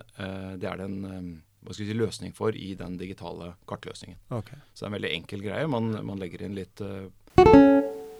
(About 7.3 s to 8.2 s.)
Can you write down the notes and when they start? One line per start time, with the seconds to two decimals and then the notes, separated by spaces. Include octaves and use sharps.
7.38 F#4
7.46 A4
7.54 C#4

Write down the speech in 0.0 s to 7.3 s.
uh, det er en hva skal si, løsning for i den digitale kartløsningen. Okay. Så det er en veldig enkel greie. Man, man legger inn litt